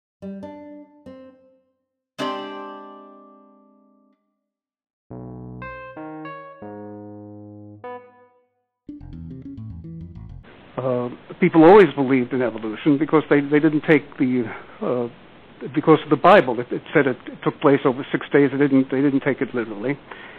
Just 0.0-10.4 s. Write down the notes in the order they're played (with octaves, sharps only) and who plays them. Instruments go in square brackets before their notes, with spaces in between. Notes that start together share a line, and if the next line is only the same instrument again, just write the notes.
[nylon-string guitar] G3
D4
C4
[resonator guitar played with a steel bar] G#3 C4 D4 G4 D5
[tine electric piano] B1
C5
D#3
C#5
G#2
B3
[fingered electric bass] D4
F1
E2
C3
C#4
A2
E2
E3
F2
A1
F1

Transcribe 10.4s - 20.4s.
people always believed in evolution because they, they didn't take the because of the Bible. It, said it, took place over six days. They didn't they didn't take it literally.